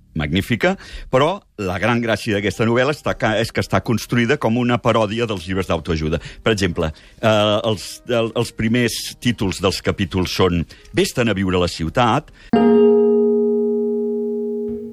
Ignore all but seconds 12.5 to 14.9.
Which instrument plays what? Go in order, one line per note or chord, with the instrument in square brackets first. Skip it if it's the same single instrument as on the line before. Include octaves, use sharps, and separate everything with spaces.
[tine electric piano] A#3 G#4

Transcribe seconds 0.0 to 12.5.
magnífica, però la gran gràcia d'aquesta novel·la està és que està construïda com una paròdia dels llibres d'autoajuda. Per exemple, eh, els, el, els primers títols dels capítols són Vés-te'n a viure a la ciutat,